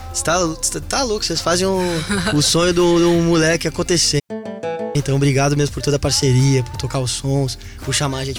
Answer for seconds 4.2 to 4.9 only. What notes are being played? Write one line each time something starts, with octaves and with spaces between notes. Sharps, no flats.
A3
G3
E3
A3